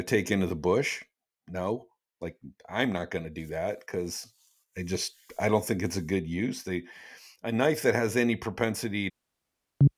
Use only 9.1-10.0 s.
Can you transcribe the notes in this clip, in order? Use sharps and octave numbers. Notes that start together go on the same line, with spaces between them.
C#3